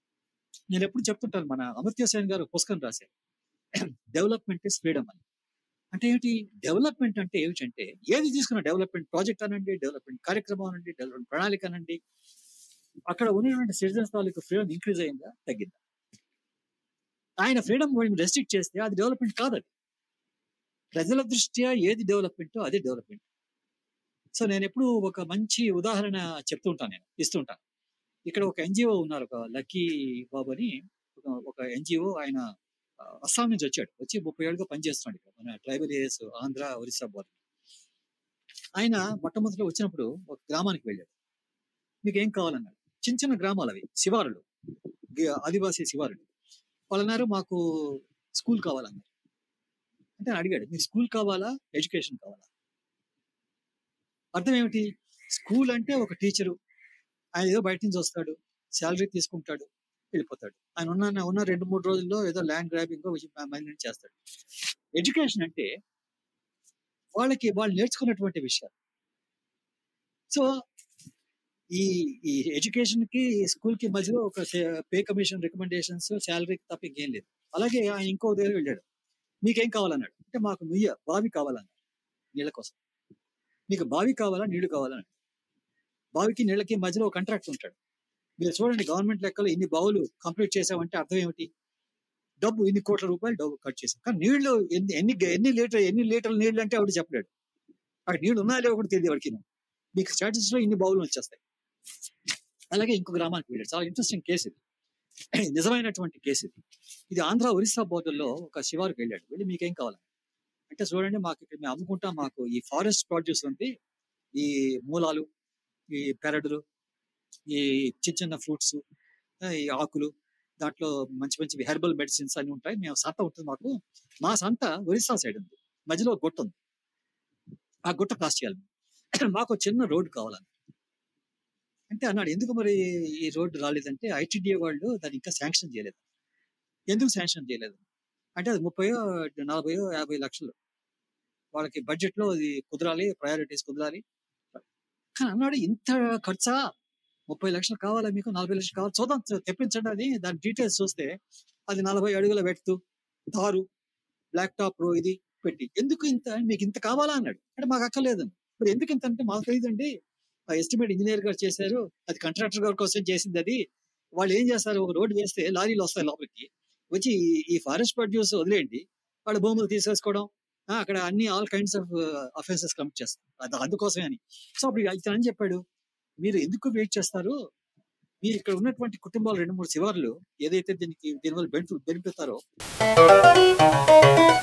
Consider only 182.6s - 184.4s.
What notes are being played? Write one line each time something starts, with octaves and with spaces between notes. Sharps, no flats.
A3
E3
G3
F4
F#4
D#3
C#3
D#4
C#3
E4
F#5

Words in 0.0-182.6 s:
నేను ఎప్పుడు చెప్తుంటాను మన అమర్త్య సేన్ గారు పుస్తకం రాశారు. డెవలప్మెంట్ ఇస్ ఫ్రీడమ్ అని. అంటే ఏమిటి? డెవలప్మెంట్ అంటే ఏమిటంటే ఏది తీసుకున్న డెవలప్మెంట్ ప్రాజెక్ట్ అనండి డెవలప్మెంట్ కార్యక్రమం అనండి డెవలప్మెంట్ ప్రణాళిక అనండి అక్కడ ఉన్నటువంటి సిటిజన్స్ తాలూకు ఫ్రీడమ్ ఇంక్రీజ్ అయిందా? తగ్గిందా? ఆయన ఫ్రీడమ్ రెస్ట్రిక్ట్ చేస్తే అది డెవలప్మెంట్ కాదది. ప్రజల దృష్ట్యా ఏది డెవలప్మెంట్ అదే డెవలప్మెంట్ సో నేను ఎప్పుడు ఒక మంచి ఉదాహరణ చెప్తుంటాను నేను ఇస్తుంటాను. ఇక్కడ ఒక ఎన్జిఓ ఉన్నారు ఒక లక్కీ బాబు అని ఒక- ఎన్జిఓ ఆయన అస్సాం నుంచి వచ్చాడు. వచ్చి ముప్పై ఏళ్ళుగా పనిచేస్తున్నాడు ఇక్కడ మన tribal areas Andhra Orissa border ఆయన మొట్టమొదటిలో వచ్చినప్పుడు ఒక గ్రామానికి వెళ్ళాడు. మీకు ఏం కావాలన్నాడు? చిన్న చిన్న గ్రామాలు అవి శివారులు ఆదివాసీ శివారులు. వాళ్ళు అన్నారు మాకు స్కూల్ కావాలన్నారు. అంటే ఆయన అడిగాడు మీకు స్కూల్ కావాలా? ఎడ్యుకేషన్ కావాలా? అర్థం ఏమిటి? స్కూల్ అంటే ఒక టీచరు. ఆయన ఏదో బయట నుంచి వస్తాడు శాలరీ తీసుకుంటాడు వెళ్ళిపోతాడు. ఆయన ఉన్న ఉన్న రెండు మూడు రోజుల్లో ఏదో ల్యాండ్ గ్రాబింగ్ మైండ్ చేస్తాడు. ఎడ్యుకేషన్ అంటే వాళ్ళకి వాళ్ళు నేర్చుకున్నటువంటి విషయాలు. సో ఈ ఈ ఎడ్యుకేషన్కి స్కూల్కి మధ్యలో ఒక పే కమిషన్ రికమెండేషన్స్ శాలరీ తప్ప ఇంకేం లేదు. అలాగే ఆయన ఇంకో దగ్గర వెళ్ళాడు. మీకేం కావాలన్నాడు? అంటే మాకు నుయ్య బావి కావాలన్నాడు నీళ్ళ కోసం. మీకు బావి కావాలా నీళ్ళు కావాలన్నాడు బావికి నీళ్ళకి మధ్యలో ఒక కాంట్రాక్ట్ ఉంటాడు. మీరు చూడండి గవర్నమెంట్ లెక్కలో ఇన్ని బావులు కంప్లీట్ చేసామంటే అర్థం ఏమిటి? డబ్బు ఇన్ని కోట్ల రూపాయలు డబ్బు ఖర్చు చేసాం కానీ నీళ్ళు ఎన్ని ఎన్ని ఎన్ని లీటర్ ఎన్ని లీటర్ల నీళ్ళు అంటే ఆవిడ చెప్పలేడు. అక్కడ నీళ్ళు ఉన్నాయో లేవో కూడా తెలియదు వాడికి మీకు స్టాటిస్టిక్స్లో ఇన్ని బావులు వచ్చేస్తాయి. అలాగే ఇంకో గ్రామానికి వెళ్ళాడు. చాలా ఇంట్రెస్టింగ్ కేసు ఇది. నిజమైనటువంటి కేసు ఇది. ఇది ఆంధ్ర ఒరిస్సా బోర్డర్లో ఒక శివారుకు వెళ్ళాడు. వెళ్ళి మీకేం కావాలని అంటే చూడండి మాకు ఇక్కడ మేము అమ్ముకుంటాం మాకు ఈ ఫారెస్ట్ ప్రొడ్యూస్ ఉంది. ఈ మూలాలు ఈ పెరడులు ఈ చిన్న చిన్న ఫ్రూట్స్ ఈ ఆకులు దాంట్లో మంచి మంచి హెర్బల్ మెడిసిన్స్ అన్ని ఉంటాయి. మేము సంత ఉంటుంది మాకు. మా సంత ఒరిస్సా సైడ్ ఉంది. మధ్యలో గుట్ట ఉంది. ఆ గుట్ట క్రాస్ చేయాలి. మాకు చిన్న రోడ్డు కావాలని అంటే అన్నాడు ఎందుకు మరి ఈ రోడ్డు రాలేదంటే ఐటీడీఏ వాళ్ళు దాన్ని ఇంకా శాంక్షన్ చేయలేదు. ఎందుకు శాంక్షన్ చేయలేదు? అంటే అది ముప్పయో నలభయో యాభై లక్షలు. వాళ్ళకి బడ్జెట్లో అది కుదరాలి ప్రయారిటీస్ కుదరాలి. కానీ అన్నాడు ఇంత ఖర్చా? ముప్పై లక్షలు కావాలా మీకు? నలభై లక్షలు కావాలి? చూద్దాం తెప్పించండి అది దాని డీటెయిల్స్ చూస్తే అది నలభై అడుగుల పెడుతూ దారు బ్లాక్ టాప్ ఇది పెట్టి ఎందుకు ఇంత? మీకు ఇంత కావాలా? అన్నాడు. అంటే మాకు అక్కర్లేదు మరి ఎందుకు ఇంత? అంటే మాకు తెలియదండి ఎస్టిమేట్ ఇంజనీర్ గారు చేశారు. అది కాంట్రాక్టర్ గారి కోసం చేసింది అది. వాళ్ళు ఏం చేస్తారు? ఒక రోడ్డు వేస్తే లారీలు వస్తాయి లోపలికి. వచ్చి ఈ- ఫారెస్ట్ ప్రొడ్యూస్ వదిలేయండి. వాళ్ళ భూములు తీసేసుకోవడం. అక్కడ అన్ని all kinds of offences commit చేస్తారు. అది అందుకోసమే అని. సో అప్పుడు ఇతను అని చెప్పాడు? మీరు ఎందుకు వెయిట్ చేస్తారు? మీరు ఇక్కడ ఉన్నటువంటి కుటుంబాలు రెండు మూడు శివార్లు ఏదైతే దీనికి దీనివల్ల బెనిఫిట్ బెనిపిస్తారో